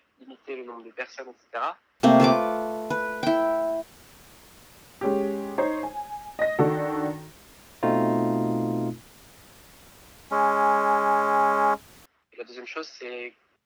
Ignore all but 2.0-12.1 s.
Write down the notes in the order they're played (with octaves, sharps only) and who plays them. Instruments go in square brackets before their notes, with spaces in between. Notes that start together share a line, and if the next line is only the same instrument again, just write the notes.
[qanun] C3 A3 A#3 C4
F4 A4 B4 D6
B4
E4 G5
[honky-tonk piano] G#3 C#4 G4
D#4 C5 C#5
G#5
D#5 A#6
D#3 D4 F#4 A4
[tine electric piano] B2 A3 C4 D#4 F4
[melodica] G#3 C#4